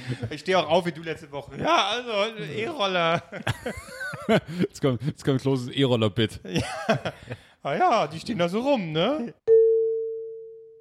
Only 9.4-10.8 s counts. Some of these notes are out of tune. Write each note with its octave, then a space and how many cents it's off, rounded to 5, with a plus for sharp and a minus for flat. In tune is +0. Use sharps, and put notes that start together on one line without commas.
A4 +35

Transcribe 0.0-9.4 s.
Ich stehe auch auf wie du letzte Woche. Ja, also E-Roller. Jetzt kommt, jetzt kommt Kloses E-Roller-Bit. Ah ja, die stehen da so rum, ne?